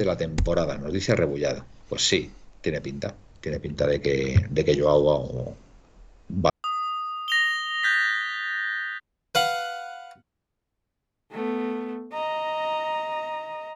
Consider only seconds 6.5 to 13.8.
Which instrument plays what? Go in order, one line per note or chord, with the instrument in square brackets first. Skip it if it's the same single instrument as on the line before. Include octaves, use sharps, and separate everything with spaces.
[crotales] D#6
A#6 F7 G7
F#6 G6 A6 B6
[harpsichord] B4 F5 F#5
[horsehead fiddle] A3 B3
D#5 A#5